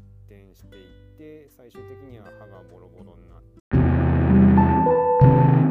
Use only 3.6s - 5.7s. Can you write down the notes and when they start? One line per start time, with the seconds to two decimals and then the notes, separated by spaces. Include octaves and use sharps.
3.73 E2 C3
4.30 G3
4.58 A5
4.86 B4 A5
5.21 C3 D#3 C4